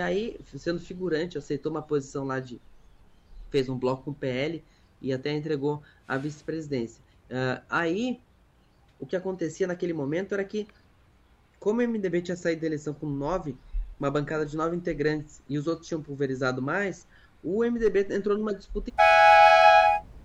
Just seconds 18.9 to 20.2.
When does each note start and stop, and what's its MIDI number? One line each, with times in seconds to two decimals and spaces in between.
18.99 19.96 76
18.99 19.96 78
18.99 19.96 80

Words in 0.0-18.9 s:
aí, sendo figurante, aceitou uma posição lá de. fez um bloco com o PL e até entregou a vice-presidência. Uh, aí, o que acontecia naquele momento era que, como o MDB tinha saído da eleição com nove, uma bancada de nove integrantes, e os outros tinham pulverizado mais, o MDB entrou numa disputa